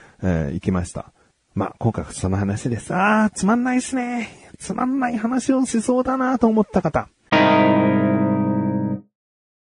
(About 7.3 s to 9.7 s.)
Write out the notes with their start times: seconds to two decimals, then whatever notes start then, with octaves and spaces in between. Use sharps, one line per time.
7.32 C2 G#2 D#4 E4 A#4 D#5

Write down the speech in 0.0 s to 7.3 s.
えー、行きました。まあ、今回はその話です。あー、つまんないですね。つまんない話をしそうだなと思った方、